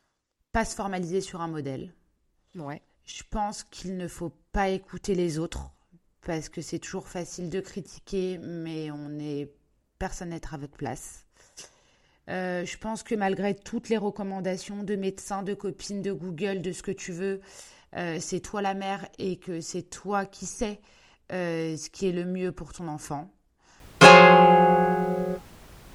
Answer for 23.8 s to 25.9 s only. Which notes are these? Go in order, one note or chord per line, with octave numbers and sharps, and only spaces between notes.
F3 F#3 G#4 C5 C#5 G#5